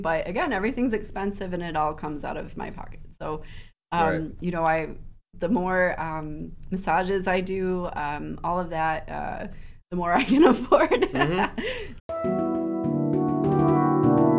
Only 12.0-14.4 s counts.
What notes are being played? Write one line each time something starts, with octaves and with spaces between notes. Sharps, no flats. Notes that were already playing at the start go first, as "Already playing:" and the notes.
E5
E3 G3 B3 F#4
E4
E4
D3 F#3 A#3 D4
F#4
E4
D3 F#3 A#3 G4
F#4
E4
F#4
B2 A#3 D4
E4